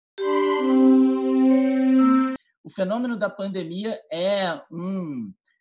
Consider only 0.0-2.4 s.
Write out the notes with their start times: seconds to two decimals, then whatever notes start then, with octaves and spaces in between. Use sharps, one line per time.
0.18 D4 G4 B5 C6
0.57 C4
1.51 C#5
1.98 A#3 E6